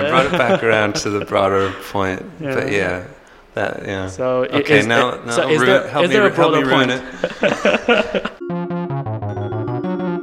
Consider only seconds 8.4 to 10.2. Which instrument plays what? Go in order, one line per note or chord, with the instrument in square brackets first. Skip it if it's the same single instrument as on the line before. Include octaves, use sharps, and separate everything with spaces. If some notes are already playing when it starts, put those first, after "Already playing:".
Already playing: [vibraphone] C#4 F4
[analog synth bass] F3
F3
C#3
A2
G#2
[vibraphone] F#4
[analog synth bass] G#2 [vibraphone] F4
[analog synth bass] A2 [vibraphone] D4
[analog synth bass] B2 [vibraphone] D4
[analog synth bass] F#3 [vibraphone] F4
[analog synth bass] F#3 [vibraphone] F4
[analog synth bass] F3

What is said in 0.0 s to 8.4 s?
I brought it back around to the broader point. But Yeah. yeah, that yeah. So okay, is now, now so is there- help is me, there a help me broader ruin it.